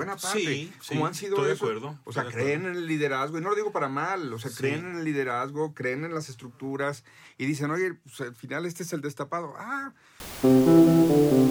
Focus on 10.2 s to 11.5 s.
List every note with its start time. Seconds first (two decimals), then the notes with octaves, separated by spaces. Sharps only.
10.44 C3
10.66 E3
10.87 E3
11.09 D3
11.31 C3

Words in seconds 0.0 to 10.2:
buena parte. Sí, como sí, han sido estoy de acuerdo, O sea, creen acuerdo. en el liderazgo. Y no lo digo para mal. O sea, Sí. creen en el liderazgo, creen en las estructuras. Y dicen, oye, pues, al final este es el destapado. Ah,